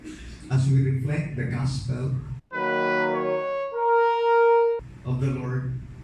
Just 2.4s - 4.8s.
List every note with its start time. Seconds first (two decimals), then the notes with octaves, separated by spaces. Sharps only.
2.52 D#3 F#3 A#3 B4
3.14 C#5
3.74 A#4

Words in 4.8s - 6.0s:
of the Lord